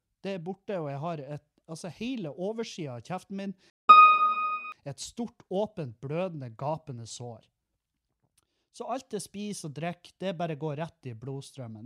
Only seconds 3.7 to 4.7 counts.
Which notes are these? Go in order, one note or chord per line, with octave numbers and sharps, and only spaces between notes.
D#6